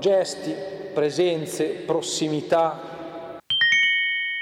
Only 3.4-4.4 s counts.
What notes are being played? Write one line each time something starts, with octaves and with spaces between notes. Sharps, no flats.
G7
A#6
C#7
F#7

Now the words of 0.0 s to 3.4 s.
gesti, presenze, prossimità